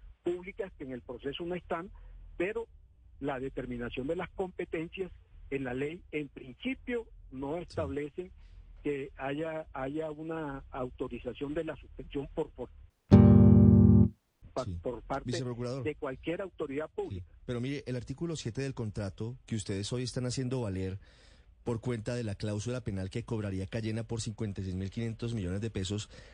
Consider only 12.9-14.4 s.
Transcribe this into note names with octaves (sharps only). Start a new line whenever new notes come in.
D2 G2 A#2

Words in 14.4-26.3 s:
por, parte de cualquier autoridad pública. Pero mire, el artículo 7 del contrato que ustedes hoy están haciendo valer por cuenta de la cláusula penal que cobraría Cayena por 56.500 millones de pesos,